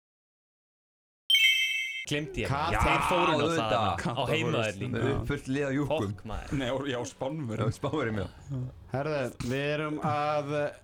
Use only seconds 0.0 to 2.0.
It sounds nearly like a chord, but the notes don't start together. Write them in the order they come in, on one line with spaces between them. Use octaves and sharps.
G7 C#7 E7 C7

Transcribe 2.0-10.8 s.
glemdi ég. Katar. Þeir fóru Já, nú auðvitað. það á Katar heimaður fóru. líka Með uppfullt liða júkum Fokk maður. Nei, já, spánum Það spáður ég mjög herðu, við erum að